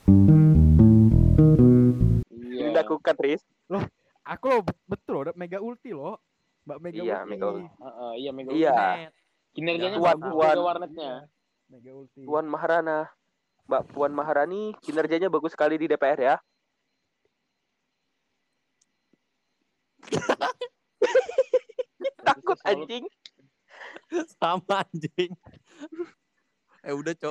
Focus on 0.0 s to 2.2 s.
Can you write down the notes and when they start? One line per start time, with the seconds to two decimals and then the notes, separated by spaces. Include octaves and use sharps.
0.08 G2
0.28 D#3
0.55 D#2
0.79 A2
1.11 E1
1.38 D#3
1.59 B2
2.01 A1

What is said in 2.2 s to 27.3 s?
iya. Ini nak kukat, Riz. aku loh betul loh, Mega Ulti loh. Mbak Mega Iya, Ulti. Mega Ulti. Heeh, iya Megawati. Iya. Kinerjanya Tuan, bagus Tuan. juga warnetnya. Mega Ulti. Puan Maharana. Mbak Puan Maharani kinerjanya bagus sekali di DPR ya. Takut anjing. Sama anjing. Eh udah cowok.